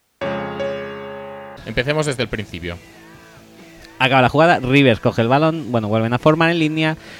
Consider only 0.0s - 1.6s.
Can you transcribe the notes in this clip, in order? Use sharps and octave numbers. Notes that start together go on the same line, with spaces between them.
F2 C#3 G#3 C#5
C#5